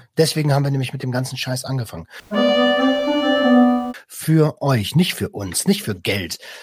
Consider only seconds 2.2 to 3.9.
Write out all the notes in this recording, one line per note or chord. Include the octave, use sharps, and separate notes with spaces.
G#3
B3 D5
B3
C4 D5
D4
C4
C4
B3